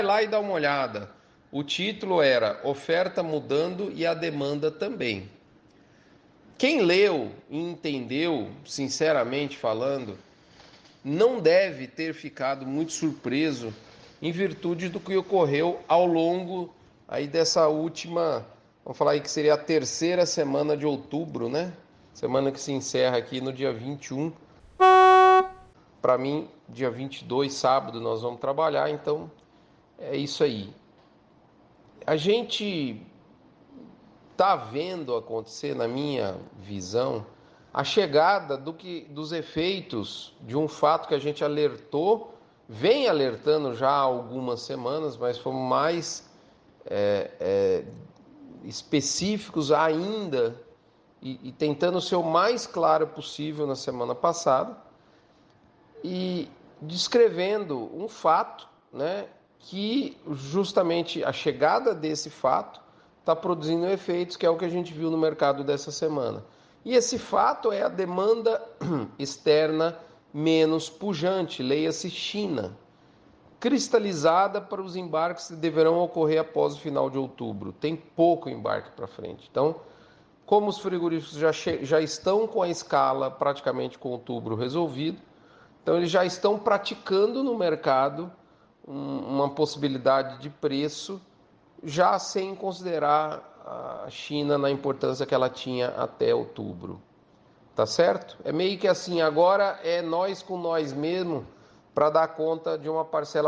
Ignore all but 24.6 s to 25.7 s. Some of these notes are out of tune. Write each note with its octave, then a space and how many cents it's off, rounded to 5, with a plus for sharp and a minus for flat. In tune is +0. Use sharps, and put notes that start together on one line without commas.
F#4 +20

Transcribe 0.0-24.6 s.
lá e dá uma olhada. O título era Oferta mudando e a demanda também. Quem leu e entendeu, sinceramente falando, não deve ter ficado muito surpreso em virtude do que ocorreu ao longo aí dessa última, vamos falar aí que seria a terceira semana de outubro, né? Semana que se encerra aqui no dia 21.